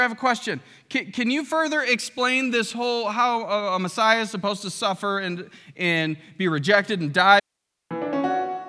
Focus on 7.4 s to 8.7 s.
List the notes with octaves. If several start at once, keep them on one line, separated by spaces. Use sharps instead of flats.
E3
D4
C#4
F#4